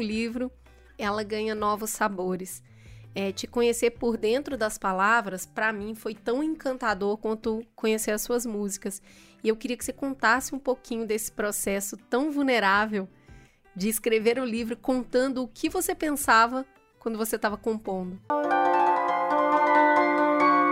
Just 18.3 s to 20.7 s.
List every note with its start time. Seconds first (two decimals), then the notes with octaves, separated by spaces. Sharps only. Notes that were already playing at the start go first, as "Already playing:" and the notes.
Already playing: D4 B4 F#5
18.44 F3
18.51 G5
18.65 F3
18.73 A5
18.79 G#5
18.86 F3
18.96 B5
19.08 F3 C6
19.30 D4
19.38 C6
19.52 D4 C6
19.67 B5
19.75 D4
19.96 F3 C6
20.18 D4
20.40 F3 C#6